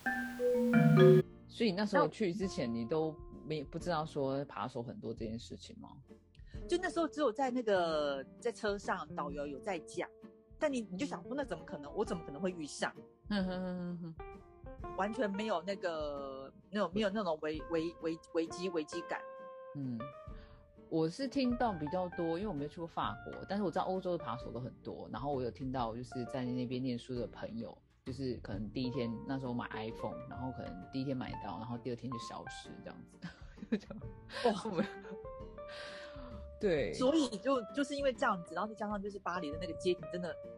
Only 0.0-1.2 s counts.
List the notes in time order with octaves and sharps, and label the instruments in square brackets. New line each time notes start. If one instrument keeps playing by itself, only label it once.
[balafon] B3 [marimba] A6
[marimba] B4
A#3
[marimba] D#3 F3 B3 [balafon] A3
[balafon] F#4 C5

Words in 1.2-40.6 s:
所以那时候去之前，你都没不知道说扒手很多这件事情吗？就那时候只有在那个在车上，导游有在讲，但你你就想说，那怎么可能？我怎么可能会遇上？嗯哼哼哼哼，完全没有那个那种没有那种危危危危机危机感。嗯，我是听到比较多，因为我没有去过法国，但是我知道欧洲的扒手都很多。然后我有听到就是在那边念书的朋友。就是可能第一天那时候买 iPhone，然后可能第一天买到，然后第二天就消失这样子，哇，对，所以就就是因为这样子，然后再加上就是巴黎的那个街景，真的，